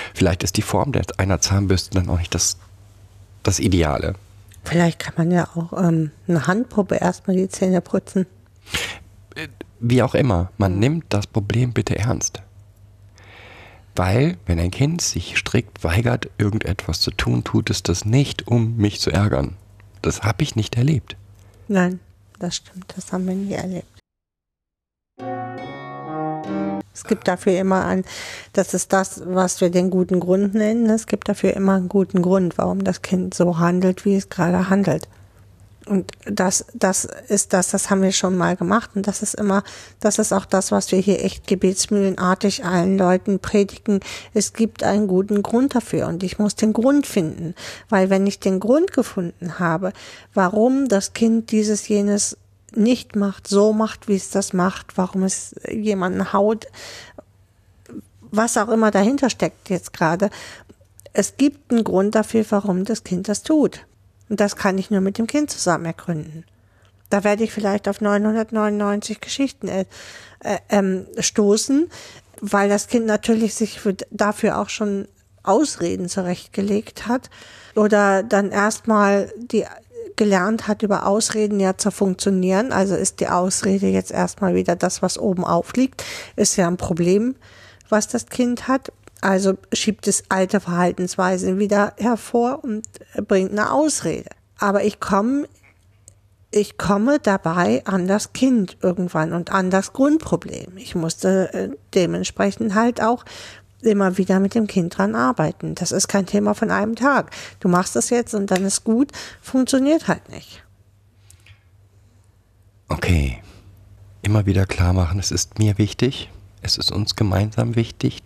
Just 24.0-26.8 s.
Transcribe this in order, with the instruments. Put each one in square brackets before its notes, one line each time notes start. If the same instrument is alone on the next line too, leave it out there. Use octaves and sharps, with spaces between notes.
[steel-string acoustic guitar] A#2 [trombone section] C4 F#4
[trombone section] C#2 C#3 [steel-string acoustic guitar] F#4
[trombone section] D#3
[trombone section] G2 G3 [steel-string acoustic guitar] D#3 E4